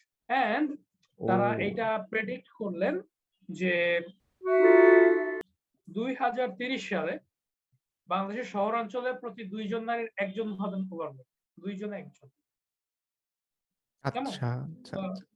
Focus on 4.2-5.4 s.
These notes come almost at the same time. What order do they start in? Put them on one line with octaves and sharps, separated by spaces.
F#4 E5 D#4 F4 A4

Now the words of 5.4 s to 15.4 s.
দুই হাজার তিরিশ সালে বাংলাদেশের শহরাঞ্চলে প্রতি দুইজন নারীর একজন হবেন ওভারওয়েট দুইজনে একজন। কেমন? আচ্ছা আচ্ছা।